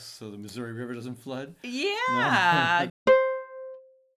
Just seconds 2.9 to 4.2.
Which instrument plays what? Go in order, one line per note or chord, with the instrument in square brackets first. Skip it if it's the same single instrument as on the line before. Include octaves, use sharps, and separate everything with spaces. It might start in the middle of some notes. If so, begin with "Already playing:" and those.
[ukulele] C5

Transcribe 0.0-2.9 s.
so the Missouri River doesn't flood. Yeah,